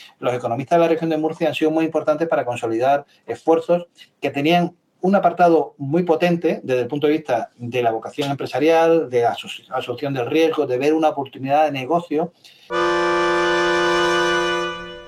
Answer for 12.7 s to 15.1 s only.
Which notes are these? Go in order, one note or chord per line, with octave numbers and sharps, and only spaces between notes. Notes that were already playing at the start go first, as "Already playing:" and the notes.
F3 B4 D5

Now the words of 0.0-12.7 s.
los economistas de la región de Murcia han sido muy importantes para consolidar esfuerzos que tenían un apartado muy potente desde el punto de vista de la vocación empresarial, de asociación del riesgo, de ver una oportunidad de negocio